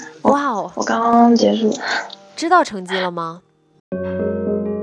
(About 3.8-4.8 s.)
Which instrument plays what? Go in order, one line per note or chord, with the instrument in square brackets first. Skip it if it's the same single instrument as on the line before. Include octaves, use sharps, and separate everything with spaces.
[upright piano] F#2 [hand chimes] C#5
[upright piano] G#3 [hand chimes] A#4
[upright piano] G#3
[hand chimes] G#4